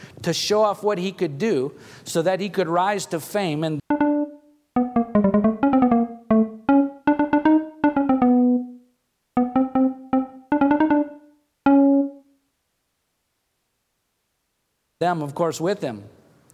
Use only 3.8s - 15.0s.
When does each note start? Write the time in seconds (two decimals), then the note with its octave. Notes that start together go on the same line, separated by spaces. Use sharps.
3.90 D4
4.01 D4
4.76 B3
4.96 A#3
5.15 G#3
5.24 G3
5.34 G#3
5.44 A3
5.63 C#4
5.73 C4
5.82 B3
5.91 A#3
6.31 A3
6.69 C#4
7.07 D4
7.19 D4
7.33 D4
7.45 D#4
7.84 D4
7.96 C#4
8.09 C4
8.22 B3
9.37 B3
9.56 C4
9.75 C4
10.13 C4
10.52 D4
10.61 C#4
10.71 D4
10.80 D#4
10.90 D4
11.66 C#4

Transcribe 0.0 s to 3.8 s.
to show off what he could do so that he could rise to fame and